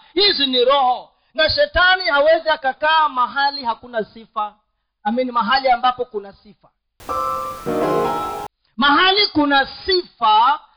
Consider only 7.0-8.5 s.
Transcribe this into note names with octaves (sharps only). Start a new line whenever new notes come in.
C5 D6 E6
D#3 F#3 A#3 D4 D#4
F#4 G#4 A#4 C5 E5
G5 G#5 A#5 E6